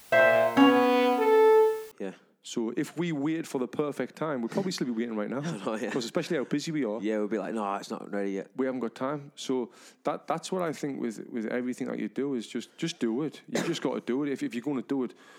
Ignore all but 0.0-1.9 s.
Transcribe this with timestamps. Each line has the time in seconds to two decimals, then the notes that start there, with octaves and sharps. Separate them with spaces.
0.12 A#2 C5 E5
0.57 B3 C#4
1.19 A4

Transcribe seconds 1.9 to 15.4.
Yeah. So if we waited for the perfect time, we'd probably still be waiting right now. yeah. Because especially how busy we are. Yeah, we'd be like, no, it's not ready yet. We haven't got time. So that that's what I think with with everything that you do is just just do it. You just got to do it. If if you're going to do it,